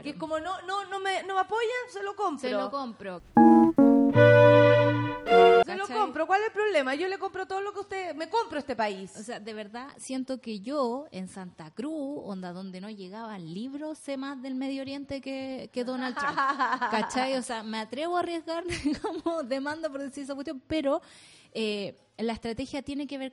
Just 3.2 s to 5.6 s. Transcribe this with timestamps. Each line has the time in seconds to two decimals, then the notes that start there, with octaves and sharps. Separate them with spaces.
3.37 A#3 D#4 E4 G#5
3.78 A#3 C#4
4.15 A#2 D4 B4 D5
5.29 F#3 A#4 F5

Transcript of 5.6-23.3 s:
Se lo ¿cachai? compro. ¿Cuál es el problema? Yo le compro todo lo que usted... Me compro este país. O sea, de verdad, siento que yo en Santa Cruz, onda donde no llegaban libros, sé más del Medio Oriente que, que Donald Trump. ¿Cachai? O sea, me atrevo a arriesgar como demanda por decir esa cuestión, pero eh, la estrategia tiene que ver